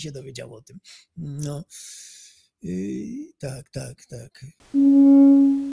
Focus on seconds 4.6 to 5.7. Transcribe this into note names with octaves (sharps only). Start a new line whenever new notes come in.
C#4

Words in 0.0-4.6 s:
się dowiedziało o tym. No. Yy, tak, tak, tak.